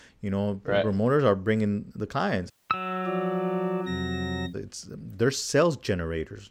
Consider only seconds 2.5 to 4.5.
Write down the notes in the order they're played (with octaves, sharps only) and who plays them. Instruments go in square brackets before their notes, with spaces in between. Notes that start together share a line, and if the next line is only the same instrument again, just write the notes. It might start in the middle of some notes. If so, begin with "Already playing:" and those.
[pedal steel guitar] F#3 E6
[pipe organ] F3 F#4 D5
F2 C3 A#6